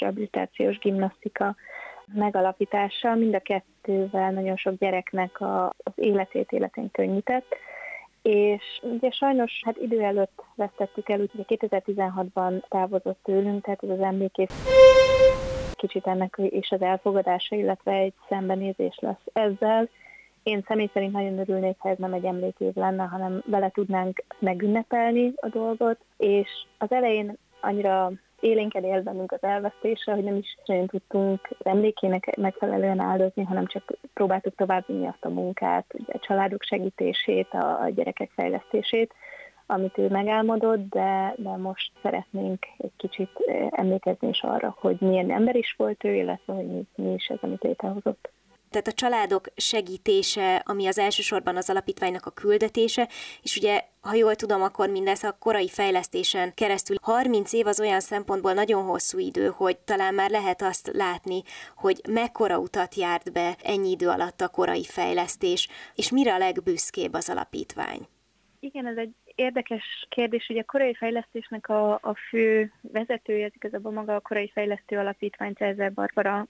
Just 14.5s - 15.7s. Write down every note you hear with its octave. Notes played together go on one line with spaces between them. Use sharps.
C5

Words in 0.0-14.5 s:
rehabilitációs gimnasztika megalapítása. Mind a kettővel nagyon sok gyereknek a, az életét, életén könnyített. És ugye sajnos hát idő előtt vesztettük el, ugye 2016-ban távozott tőlünk, tehát ez az emlékév